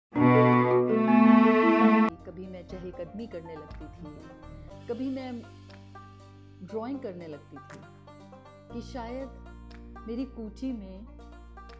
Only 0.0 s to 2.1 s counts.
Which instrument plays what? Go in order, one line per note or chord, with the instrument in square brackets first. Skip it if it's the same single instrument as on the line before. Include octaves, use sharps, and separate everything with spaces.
[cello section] B2 [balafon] D4
[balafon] A4
F#4
F#4
[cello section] A3 [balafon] A4
[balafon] B3
B3
A4
E4
G#3